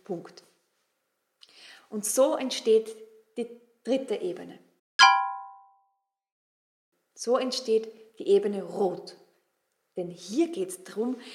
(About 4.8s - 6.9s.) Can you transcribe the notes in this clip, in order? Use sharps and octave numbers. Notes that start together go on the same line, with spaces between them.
G5 B5 C6 F6 G#6